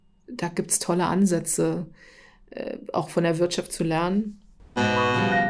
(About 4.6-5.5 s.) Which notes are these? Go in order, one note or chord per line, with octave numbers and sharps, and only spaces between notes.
G#2 B2 B3 D5
B5 C#6 D#6
C#3 F3 G3
F5 F#6 A#6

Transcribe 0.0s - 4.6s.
da gibt's tolle Ansätze, äh, auch von der Wirtschaft zu lernen.